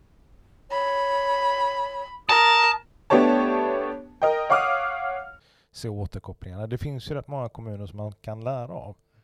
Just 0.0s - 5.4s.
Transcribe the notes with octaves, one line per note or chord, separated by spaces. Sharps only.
C#5 B5
A#4 A5 A#5 D#6
A3 B3 D4 G4 C#5 A5
A#4 D#5 G5
C#5 F5 F#5 D6 D#6 F6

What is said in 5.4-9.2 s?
se återkopplingarna. Det finns ju rätt många kommuner som man kan lära av.